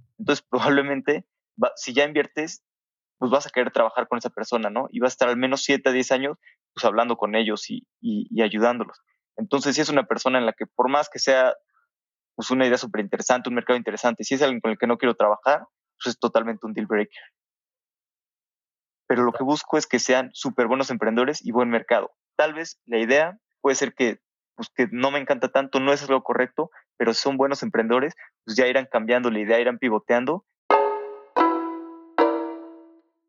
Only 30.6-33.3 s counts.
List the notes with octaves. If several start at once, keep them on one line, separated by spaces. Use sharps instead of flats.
G#4 C#5 A5
E4 F#4 B4
E4 A#4 D5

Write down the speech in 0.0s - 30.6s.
Entonces, probablemente, si ya inviertes, pues vas a querer trabajar con esa persona, ¿no? Y vas a estar al menos 7 a 10 años, pues hablando con ellos y, ayudándolos. Entonces, si es una persona en la que por más que sea pues una idea súper interesante, un mercado interesante, si es alguien con el que no quiero trabajar, pues es totalmente un deal breaker. Pero lo que busco es que sean súper buenos emprendedores y buen mercado. Tal vez la idea puede ser que, pues que no me encanta tanto, no es lo correcto, pero si son buenos emprendedores, pues ya irán cambiando la idea, irán pivoteando